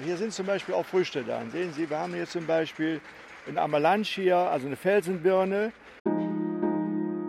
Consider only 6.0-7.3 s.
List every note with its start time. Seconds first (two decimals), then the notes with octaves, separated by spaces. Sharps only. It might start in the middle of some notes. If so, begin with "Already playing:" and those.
6.06 F3 G#3 D#4
6.62 F3 G#3 D#4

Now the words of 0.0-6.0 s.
Hier sind zum Beispiel auch Früchte da. Sehen Sie, wir haben hier zum Beispiel ein Amalanchia, also eine Felsenbirne,